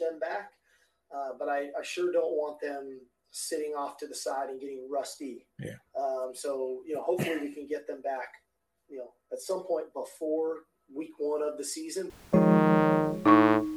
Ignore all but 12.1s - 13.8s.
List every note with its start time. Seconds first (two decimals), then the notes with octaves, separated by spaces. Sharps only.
12.34 D#3 F3 G#3 C#5
13.26 A2 D#4 C#6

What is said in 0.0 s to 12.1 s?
them back, uh, but I, I sure don't want them sitting off to the side and getting rusty. Yeah. Um, so you know, hopefully we can get them back. You know, at some point before week one of the season.